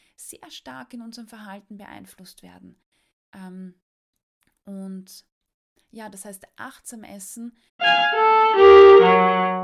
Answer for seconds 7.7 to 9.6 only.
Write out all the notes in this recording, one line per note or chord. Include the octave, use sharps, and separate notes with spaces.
F5 G#5
A4
G4 A#4
F#3